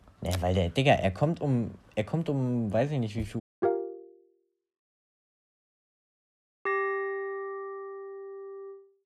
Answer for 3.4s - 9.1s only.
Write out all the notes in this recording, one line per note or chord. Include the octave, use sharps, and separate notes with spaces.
F4 G4 A#4 F5
G4 A#6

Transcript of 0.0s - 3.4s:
Ja, weil der, Digga, er kommt um, er kommt um, weiß ich nicht wie viel